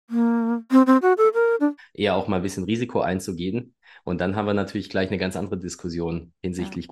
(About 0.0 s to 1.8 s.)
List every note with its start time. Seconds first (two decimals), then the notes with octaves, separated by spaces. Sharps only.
0.10 A#3
0.71 C4
0.86 C4
1.02 F#4
1.17 A4
1.34 A#4
1.60 D4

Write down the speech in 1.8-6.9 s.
eher auch mal ein bisschen Risiko einzugehen. Und dann haben wir natürlich gleich eine ganz andere Diskussion hinsichtlich ja.